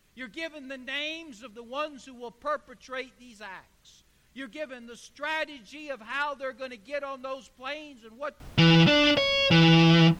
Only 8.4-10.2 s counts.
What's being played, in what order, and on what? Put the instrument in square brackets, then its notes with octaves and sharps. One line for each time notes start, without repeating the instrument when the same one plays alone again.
[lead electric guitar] E3
D4
C#5
E3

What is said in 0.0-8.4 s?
You're given the names of the ones who will perpetrate these acts. You're given the strategy of how they're going to get on those planes and what